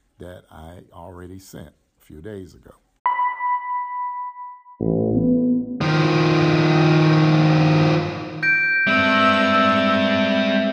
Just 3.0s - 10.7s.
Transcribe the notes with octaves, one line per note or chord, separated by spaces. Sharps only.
B5
A1
B3
D#3 F3
G6 A#6 D7
G3 G#3 C4 B4 E5 E6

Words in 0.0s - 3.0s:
that I already sent a few days ago.